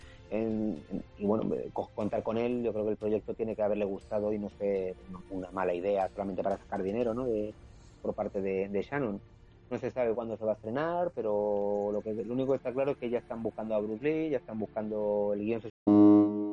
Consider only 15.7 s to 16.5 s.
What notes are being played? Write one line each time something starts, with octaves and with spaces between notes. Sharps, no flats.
G#2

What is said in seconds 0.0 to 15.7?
y bueno, contar con él, yo creo que el proyecto tiene que haberle gustado y no ser una mala idea solamente para sacar dinero, ¿no? De, por parte de, Shannon. No se sabe cuándo se va a estrenar, pero lo que lo único que está claro es que ya están buscando a Bruce Lee, ya están buscando el guion, se